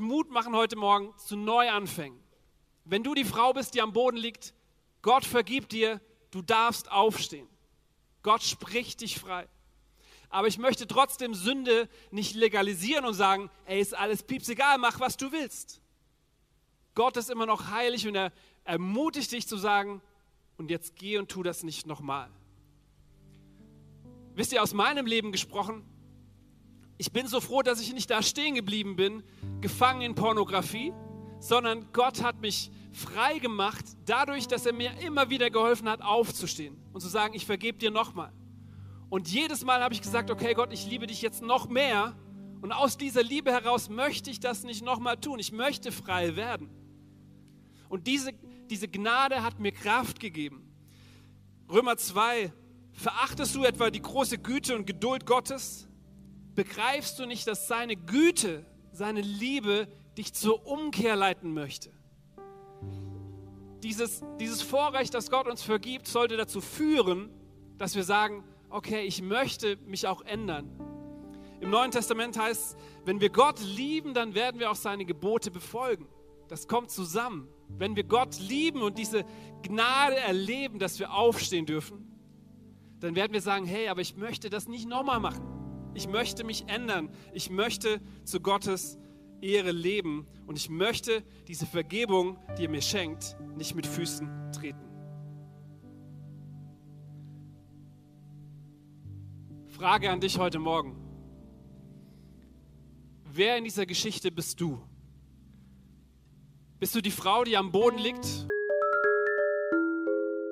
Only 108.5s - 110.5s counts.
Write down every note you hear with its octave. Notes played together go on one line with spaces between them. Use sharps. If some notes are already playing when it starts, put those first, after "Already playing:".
Already playing: G#4 G#6
D5
E6
F6
G#4 G#6
A6
D5
E4 F6
G#4 C5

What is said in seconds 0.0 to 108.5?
Mut machen heute Morgen zu Neuanfängen. Wenn du die Frau bist, die am Boden liegt, Gott vergibt dir, du darfst aufstehen. Gott spricht dich frei. Aber ich möchte trotzdem Sünde nicht legalisieren und sagen, ey, ist alles pieps egal, mach was du willst. Gott ist immer noch heilig und er ermutigt dich zu sagen, und jetzt geh und tu das nicht nochmal. Wisst ihr, aus meinem Leben gesprochen, ich bin so froh, dass ich nicht da stehen geblieben bin, gefangen in Pornografie, sondern Gott hat mich frei gemacht, dadurch, dass er mir immer wieder geholfen hat, aufzustehen und zu sagen, ich vergebe dir nochmal. Und jedes Mal habe ich gesagt, okay Gott, ich liebe dich jetzt noch mehr. Und aus dieser Liebe heraus möchte ich das nicht nochmal tun. Ich möchte frei werden. Und diese, diese Gnade hat mir Kraft gegeben. Römer 2, verachtest du etwa die große Güte und Geduld Gottes? Begreifst du nicht, dass seine Güte, seine Liebe dich zur Umkehr leiten möchte? Dieses, dieses Vorrecht, das Gott uns vergibt, sollte dazu führen, dass wir sagen, okay, ich möchte mich auch ändern. Im Neuen Testament heißt es, wenn wir Gott lieben, dann werden wir auch seine Gebote befolgen. Das kommt zusammen. Wenn wir Gott lieben und diese Gnade erleben, dass wir aufstehen dürfen, dann werden wir sagen, hey, aber ich möchte das nicht nochmal machen. Ich möchte mich ändern. Ich möchte zu Gottes Ehre leben und ich möchte diese Vergebung, die er mir schenkt, nicht mit Füßen treten. Frage an dich heute Morgen. Wer in dieser Geschichte bist du? Bist du die Frau, die am Boden liegt